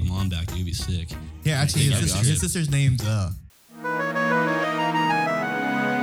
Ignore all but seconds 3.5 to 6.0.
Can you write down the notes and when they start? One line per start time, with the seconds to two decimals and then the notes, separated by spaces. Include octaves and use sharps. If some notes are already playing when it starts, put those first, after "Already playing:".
3.68 E3 A#3 D#4
3.84 B4
3.99 C#5
4.15 C#5
4.30 B4
4.47 C#5
4.62 D#5
4.78 A#5
4.94 C#3 G#3 B3 A#5
5.09 G#5
5.26 E5
5.42 F#5